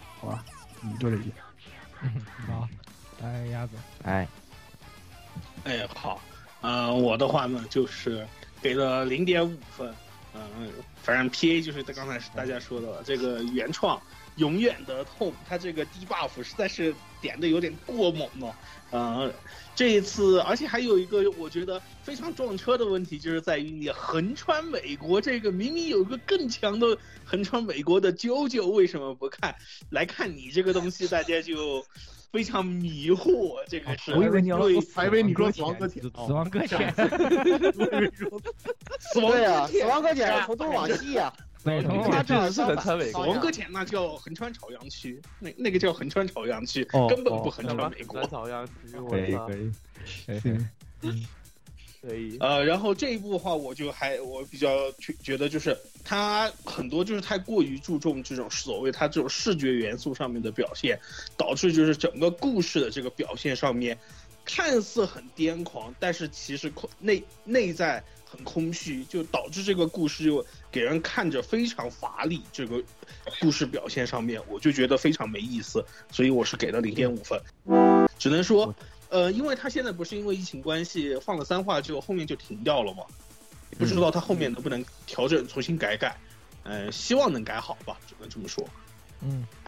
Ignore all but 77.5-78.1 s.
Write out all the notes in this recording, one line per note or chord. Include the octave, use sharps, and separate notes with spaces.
G3 B3 E4 G4